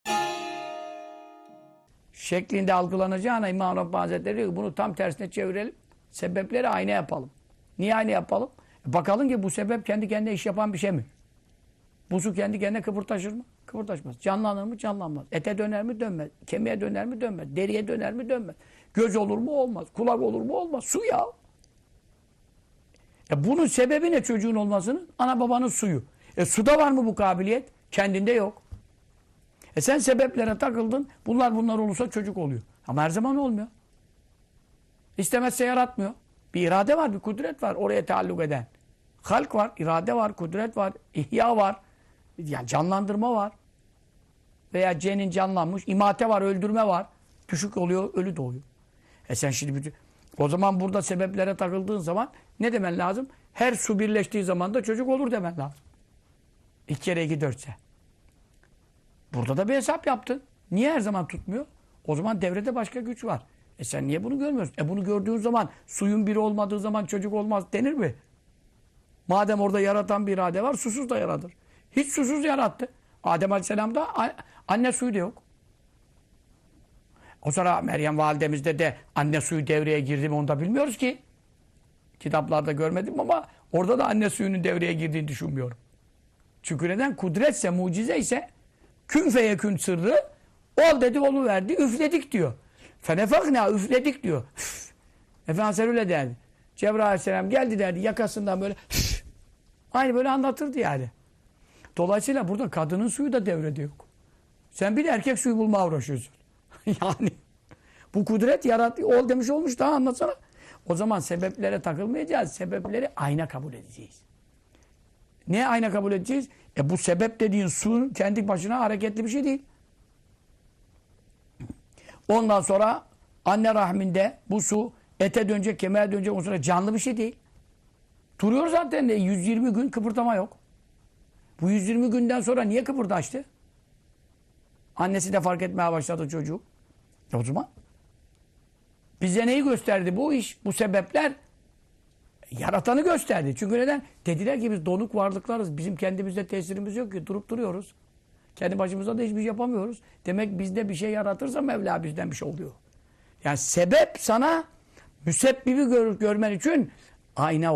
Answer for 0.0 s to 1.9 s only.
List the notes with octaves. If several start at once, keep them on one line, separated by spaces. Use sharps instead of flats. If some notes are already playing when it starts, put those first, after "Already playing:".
D#4 F4 G#4 A5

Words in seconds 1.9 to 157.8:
şeklinde algılanacağına İmam Rabbani Hazretleri bunu tam tersine çevirelim. Sebepleri ayna yapalım. Niye ayna yapalım? E bakalım ki bu sebep kendi kendine iş yapan bir şey mi? Bu su kendi kendine kıpırtaşır mı? Kıpırtaşmaz. Canlanır mı? Canlanmaz. Ete döner mi? Dönmez. Kemiğe döner mi? Dönmez. Deriye döner mi? Dönmez. Göz olur mu? Olmaz. Kulak olur mu? Olmaz. Su ya. E bunun sebebi ne çocuğun olmasının? Ana babanın suyu. E suda var mı bu kabiliyet? Kendinde yok. E sen sebeplere takıldın. Bunlar bunlar olursa çocuk oluyor. Ama her zaman olmuyor. İstemezse yaratmıyor. Bir irade var, bir kudret var oraya taalluk eden. Halk var, irade var, kudret var, ihya var. Yani canlandırma var. Veya cenin canlanmış, imate var, öldürme var. Düşük oluyor, ölü doğuyor. E sen şimdi bütün... O zaman burada sebeplere takıldığın zaman ne demen lazım? Her su birleştiği zaman da çocuk olur demen lazım. İki kere iki dörtse. Burada da bir hesap yaptın. Niye her zaman tutmuyor? O zaman devrede başka güç var. E sen niye bunu görmüyorsun? E bunu gördüğün zaman suyun biri olmadığı zaman çocuk olmaz denir mi? Madem orada yaratan bir irade var, susuz da yaratır. Hiç susuz yarattı. Adem Aleyhisselam'da anne suyu da yok. O sonra Meryem validemizde de anne suyu devreye girdi mi onu da bilmiyoruz ki. Kitaplarda görmedim ama orada da anne suyunun devreye girdiğini düşünmüyorum. Çünkü neden? Kudretse, mucize ise kün feyekün sırrı ol dedi olu verdi üfledik diyor. Fenefakna üfledik diyor. Üf. Efendimiz öyle derdi. Cebrail aleyhisselam geldi derdi yakasından böyle aynı böyle anlatırdı yani. Dolayısıyla burada kadının suyu da devrede yok. Sen bir erkek suyu bulmaya uğraşıyorsun. yani bu kudret yarat ol demiş olmuş daha anlatsana. O zaman sebeplere takılmayacağız. Sebepleri ayna kabul edeceğiz. Ne ayna kabul edeceğiz? E bu sebep dediğin su kendi başına hareketli bir şey değil. Ondan sonra anne rahminde bu su ete dönecek, kemiğe dönecek. Ondan sonra canlı bir şey değil. Duruyor zaten de 120 gün kıpırdama yok. Bu 120 günden sonra niye kıpırdaştı? Annesi de fark etmeye başladı çocuğu. E o zaman bize neyi gösterdi bu iş? Bu sebepler yaratanı gösterdi. Çünkü neden? Dediler ki biz donuk varlıklarız. Bizim kendimizde tesirimiz yok ki. Durup duruyoruz. Kendi başımıza da hiçbir şey yapamıyoruz. Demek bizde bir şey yaratırsa Mevla bizden bir şey oluyor. Yani sebep sana müsebbibi gör, görmen için ayna